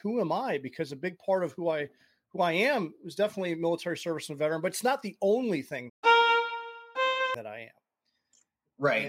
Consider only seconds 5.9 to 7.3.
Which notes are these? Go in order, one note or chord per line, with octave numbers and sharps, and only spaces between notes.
A#4
C5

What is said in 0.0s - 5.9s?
Who am I? Because a big part of who I who I am is definitely military service and veteran, but it's not the only thing